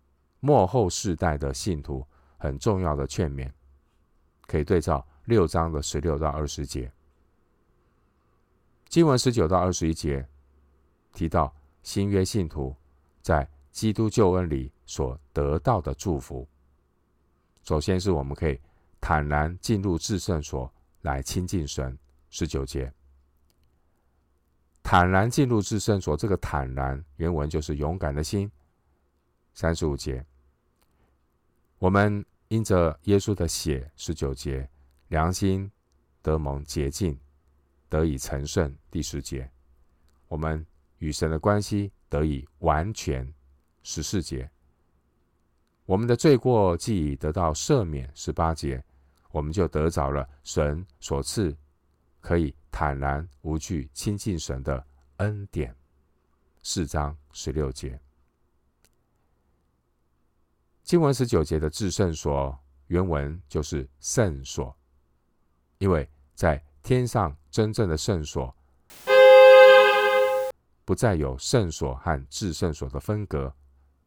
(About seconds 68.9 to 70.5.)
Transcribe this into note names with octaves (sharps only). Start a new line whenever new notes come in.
G#4 C5